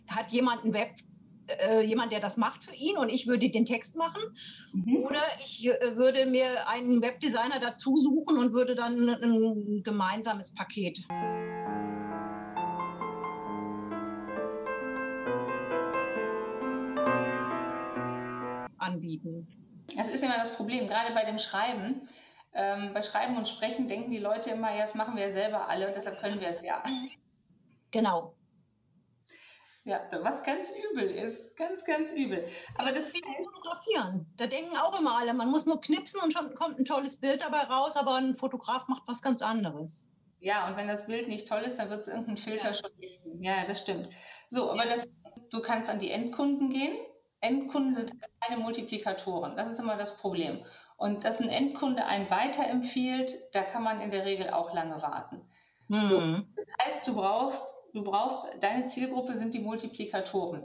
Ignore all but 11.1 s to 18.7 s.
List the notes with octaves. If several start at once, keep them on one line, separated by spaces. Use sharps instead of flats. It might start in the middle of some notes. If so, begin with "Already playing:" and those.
Already playing: F3 G#5
A3
G#2
E4
F3 A5
C6
A3 C6
C6
G#2
E4
C5
A3 D5
C5
C4
C5
B2 B4
C5
E4 B4
C5
A3
C4
D5
B2 C5
E4
B2
B3